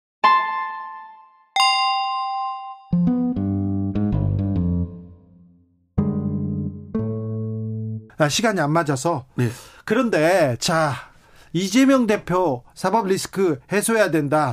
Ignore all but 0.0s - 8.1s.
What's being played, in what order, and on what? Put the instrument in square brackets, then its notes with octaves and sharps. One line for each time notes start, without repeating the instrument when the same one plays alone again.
[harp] A5 C6
[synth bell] G5 C6
[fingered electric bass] F3
B3
G2
G#2
G1
G2
F2
[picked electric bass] F#2 D3 G3 G#3
A2 A3